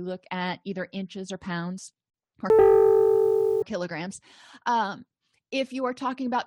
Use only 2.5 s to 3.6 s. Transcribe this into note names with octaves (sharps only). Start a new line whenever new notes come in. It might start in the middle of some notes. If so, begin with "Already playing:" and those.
Already playing: A4
G4